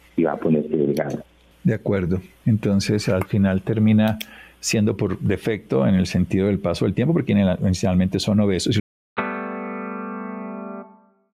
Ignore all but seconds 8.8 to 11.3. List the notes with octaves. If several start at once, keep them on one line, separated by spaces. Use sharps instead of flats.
G3 A3 B3